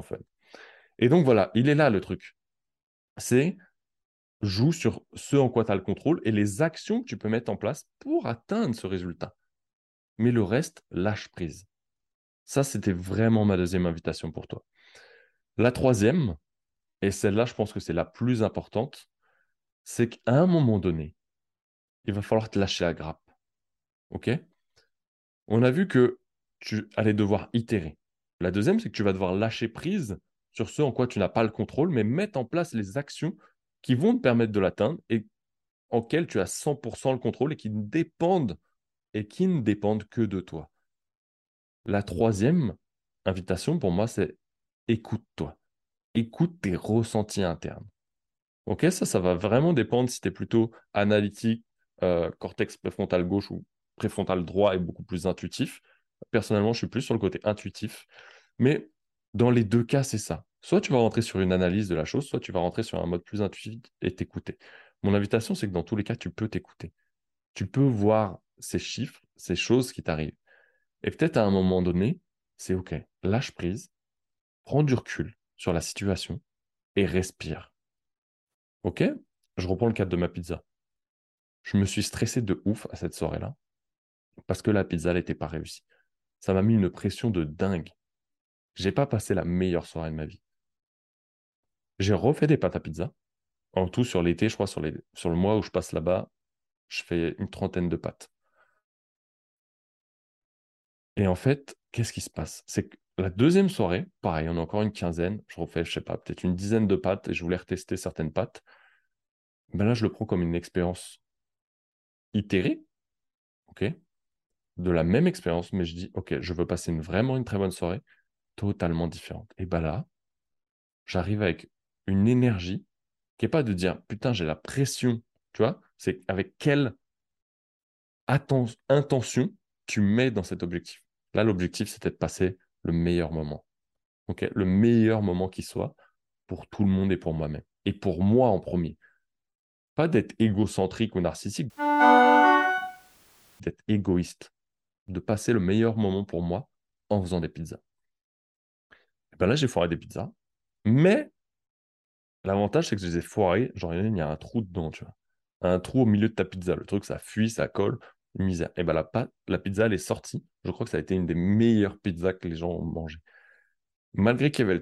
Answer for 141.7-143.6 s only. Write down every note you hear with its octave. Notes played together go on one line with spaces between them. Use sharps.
D4
B3 F#5
D4
F#4